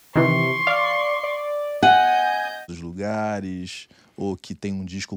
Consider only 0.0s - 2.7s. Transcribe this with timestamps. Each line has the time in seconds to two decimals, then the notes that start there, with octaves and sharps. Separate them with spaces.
0.16 C3 D#3 E3 C6 C#6
0.67 D5 F5
1.23 D5
1.83 D#5 F#5 G#5 G6